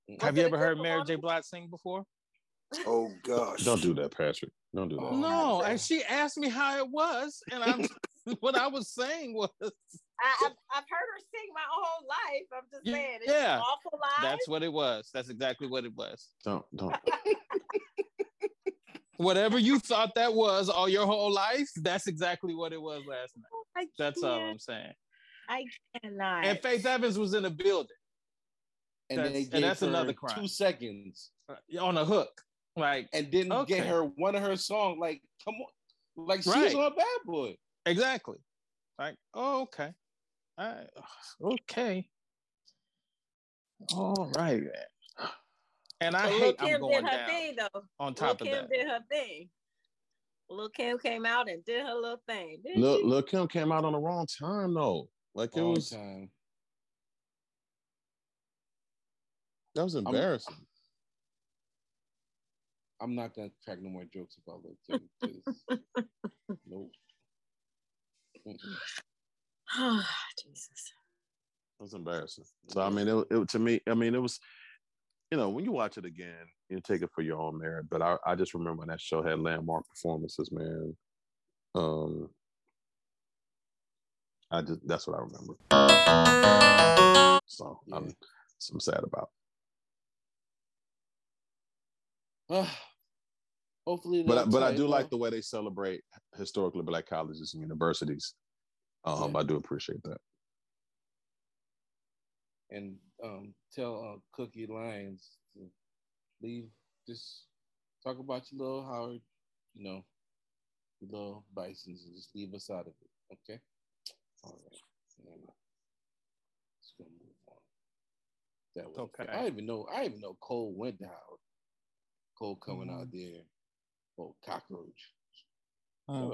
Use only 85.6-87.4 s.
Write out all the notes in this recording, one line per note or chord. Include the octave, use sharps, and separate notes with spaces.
C#2
E4
E2
B3
G#2
D4
E3
F#3
C#4